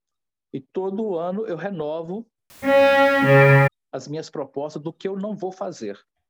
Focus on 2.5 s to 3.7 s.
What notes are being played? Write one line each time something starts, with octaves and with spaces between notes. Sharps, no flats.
C#4
C#3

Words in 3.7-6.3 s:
as minhas propostas do que eu não vou fazer.